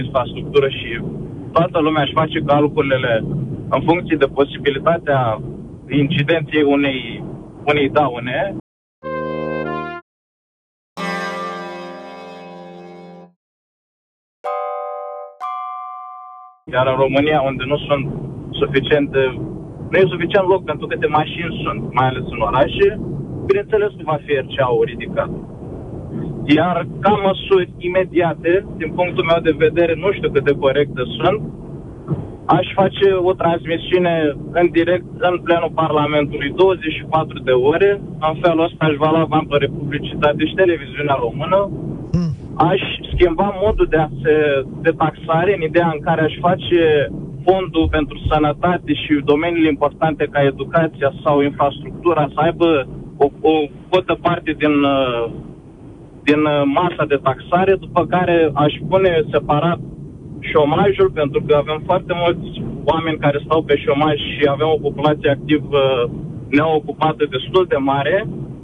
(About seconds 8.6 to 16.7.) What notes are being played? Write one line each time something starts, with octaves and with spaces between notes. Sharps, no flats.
D#2 C5
F4
F2 G3
B4 D5 F#5 G5 C6 D#6
F#5 C6 D6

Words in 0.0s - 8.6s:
infrastructură și toată lumea își face calculele în funcție de posibilitatea incidenței unei, unei daune,